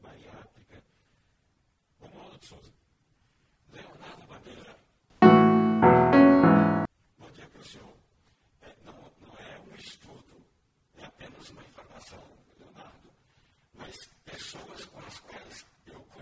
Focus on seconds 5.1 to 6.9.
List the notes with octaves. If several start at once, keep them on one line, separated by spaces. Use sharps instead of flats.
A2 E3 F#4
E2 B2 F#3
C#4
G#2 E3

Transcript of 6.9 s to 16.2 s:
bom dia para o senhor. É, não, não é um estudo, é apenas uma informação, Leonardo, mas pessoas com as quais eu,